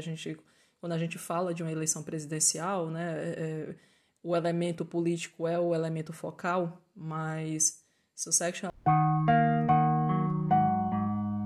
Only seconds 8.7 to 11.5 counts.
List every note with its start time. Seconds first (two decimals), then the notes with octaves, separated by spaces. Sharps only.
8.86 D#3 F#5
9.28 A#3 F5
9.69 D#3 F#5
10.09 F#3
10.51 G#2 F#5
10.92 G#2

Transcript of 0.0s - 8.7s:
a gente, quando a gente fala de uma eleição presidencial, né, é, é o elemento político é o elemento focal, mas Succession